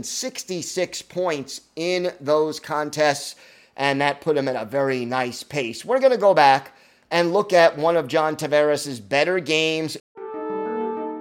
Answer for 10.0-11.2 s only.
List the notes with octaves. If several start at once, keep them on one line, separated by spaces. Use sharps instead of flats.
G4 A4
D#4
G3
A#3
G4
D#4